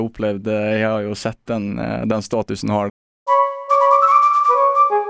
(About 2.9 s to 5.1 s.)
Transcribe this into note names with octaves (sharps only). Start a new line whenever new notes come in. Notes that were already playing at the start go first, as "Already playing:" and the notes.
C#5 B5
C#5 D6
B5
D6
E6
C#6
D6
D6
D6
D6
B4
C#5
D6
G#4